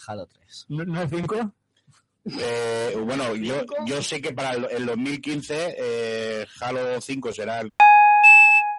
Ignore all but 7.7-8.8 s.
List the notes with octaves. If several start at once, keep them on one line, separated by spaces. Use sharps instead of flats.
G#5
E7